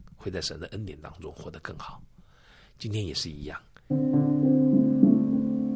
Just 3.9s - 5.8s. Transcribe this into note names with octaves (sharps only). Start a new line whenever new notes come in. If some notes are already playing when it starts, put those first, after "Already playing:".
Already playing: D3 C4
D3
C4
A3
A3
C4